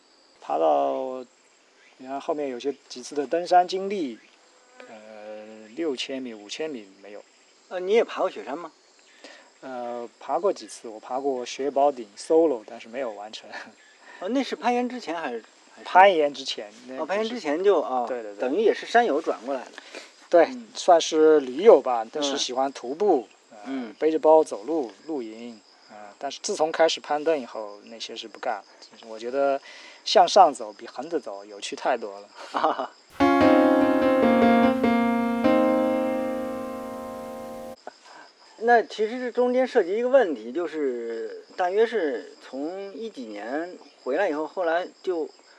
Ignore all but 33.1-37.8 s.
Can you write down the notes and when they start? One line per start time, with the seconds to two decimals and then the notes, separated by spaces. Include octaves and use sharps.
33.20 C#4 F4
33.41 C4 D#4
33.81 C4
34.02 C4
34.22 A#3
34.42 A#3
34.63 C4
34.84 A#3
35.44 C4 D#4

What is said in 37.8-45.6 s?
那其实这中间涉及一个问题，就是大约是从一几年回来以后，后来就